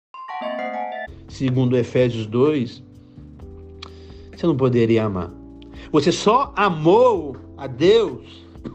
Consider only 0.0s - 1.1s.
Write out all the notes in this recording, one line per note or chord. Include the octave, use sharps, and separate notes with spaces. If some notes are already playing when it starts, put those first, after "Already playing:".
C6
F#5 G5 A5 C#6 A#6
A#3 C4 D#5 E5 C#6 C#7
A3 C5 F#5 C7
D#5 F#5 G#5 A5
E5 B6